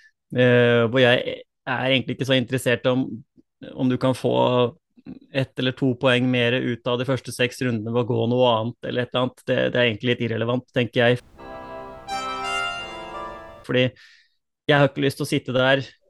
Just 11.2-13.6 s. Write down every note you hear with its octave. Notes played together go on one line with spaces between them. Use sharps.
C3 G3 A#3 E4
C3 G3 C4 G5
F5
A2 F3 A#3 E4
D5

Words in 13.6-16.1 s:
Fordi jeg har ikke lyst til å sitte der